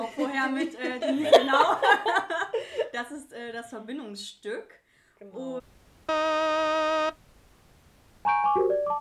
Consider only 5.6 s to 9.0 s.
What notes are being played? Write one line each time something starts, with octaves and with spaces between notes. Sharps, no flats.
D#4
G#5 A#5 C#6 G6 D7
G#5 C#6 D6
F#4 G4 A#4 C5
D5
A5 D6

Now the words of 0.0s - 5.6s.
auch vorher mit äh, Denise, genau. Das ist äh, das Verbindungsstück. Genau.